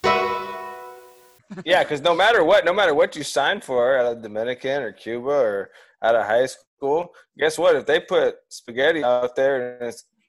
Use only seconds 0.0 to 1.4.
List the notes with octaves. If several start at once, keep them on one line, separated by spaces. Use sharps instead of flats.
F#4 B4 E5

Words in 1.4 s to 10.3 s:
yeah, because no matter what, no matter what you sign for at a Dominican or Cuba or out of high school, guess what? If they put spaghetti out there and it's